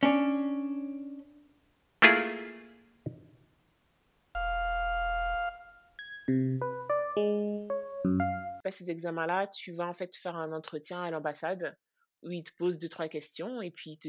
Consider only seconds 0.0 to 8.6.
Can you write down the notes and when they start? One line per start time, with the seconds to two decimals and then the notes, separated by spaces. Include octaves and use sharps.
0.03 C#4 D4
2.02 A3 A#3 E4 F4 G#4
4.35 E1 F5
5.99 G#6
6.28 C3
6.61 B4
6.90 D5
7.17 G#3
7.70 C#5
8.05 F#2
8.20 F5